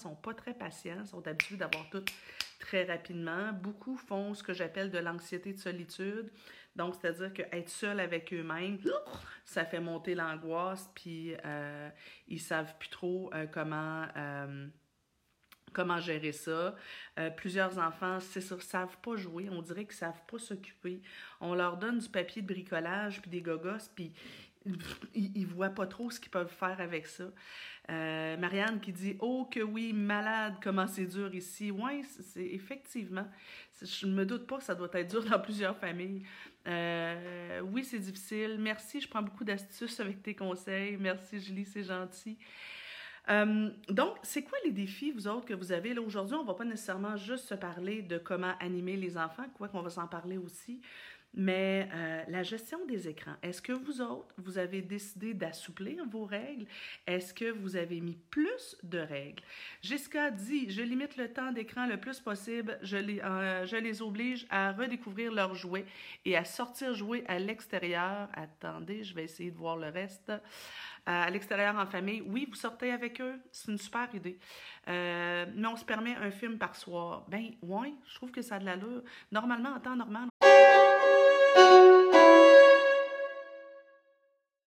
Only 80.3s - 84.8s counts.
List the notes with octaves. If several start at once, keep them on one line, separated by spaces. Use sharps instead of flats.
G4 C#5
C#5
C#5
F#4
E4 C#5